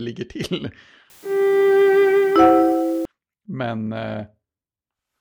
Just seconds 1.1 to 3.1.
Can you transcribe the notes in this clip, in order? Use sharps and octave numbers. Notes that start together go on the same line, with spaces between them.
G4
E4 C5 F#5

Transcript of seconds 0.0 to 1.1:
ligger till.